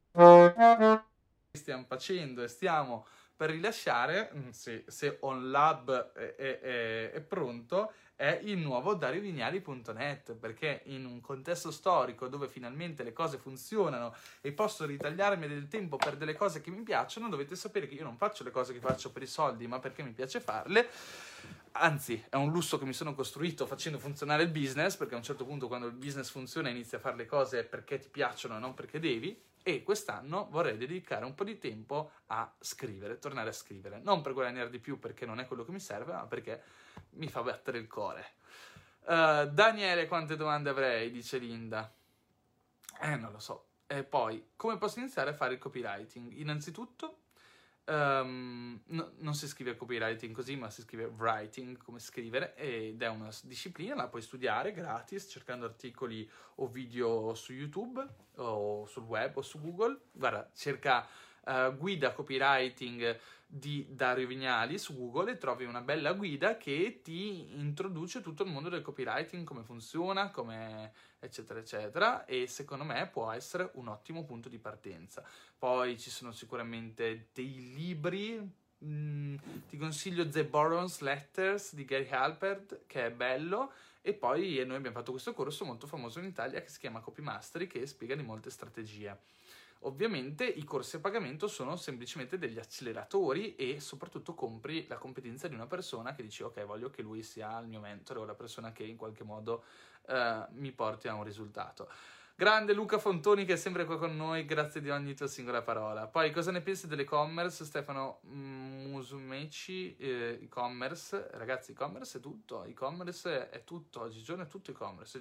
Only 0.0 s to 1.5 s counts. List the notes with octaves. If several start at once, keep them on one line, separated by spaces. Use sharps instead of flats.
F3
A#3
A3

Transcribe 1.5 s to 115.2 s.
stiamo facendo e stiamo per rilasciare, mm, se, se OnLab è, è, è, pronto, è il nuovo dariovignali.net, perché in un contesto storico dove finalmente le cose funzionano e posso ritagliarmi del tempo per delle cose che mi piacciono, dovete sapere che io non faccio le cose che faccio per i soldi, ma perché mi piace farle. Anzi, è un lusso che mi sono costruito facendo funzionare il business, perché a un certo punto quando il business funziona inizi a fare le cose perché ti piacciono e non perché devi e quest'anno vorrei dedicare un po' di tempo a scrivere, tornare a scrivere, non per guadagnare di più perché non è quello che mi serve, ma perché mi fa battere il cuore. Uh, Daniele, quante domande avrei? dice Linda. Eh, non lo so. E poi, come posso iniziare a fare il copywriting? Innanzitutto, Um, no, non si scrive copywriting così, ma si scrive writing, come scrivere, ed è una disciplina, la puoi studiare gratis cercando articoli o video su YouTube o sul web o su Google. Guarda, cerca uh, guida copywriting di Dario Vignali su Google e trovi una bella guida che ti introduce tutto il mondo del copywriting, come funziona, come eccetera eccetera e secondo me può essere un ottimo punto di partenza. Poi ci sono sicuramente dei libri Mm, ti consiglio The Boron's Letters di Gary Halpert, che è bello, e poi noi abbiamo fatto questo corso molto famoso in Italia che si chiama Copy Mastery, che spiega di molte strategie. Ovviamente i corsi a pagamento sono semplicemente degli acceleratori e soprattutto compri la competenza di una persona che dici ok voglio che lui sia il mio mentore o la persona che in qualche modo uh, mi porti a un risultato. Grande Luca Fontoni che è sempre qua con noi, grazie di ogni tua singola parola. Poi cosa ne pensi dell'e-commerce? Stefano Musumeci, eh, e-commerce, ragazzi e-commerce è tutto, e-commerce è tutto, oggigiorno è tutto e-commerce.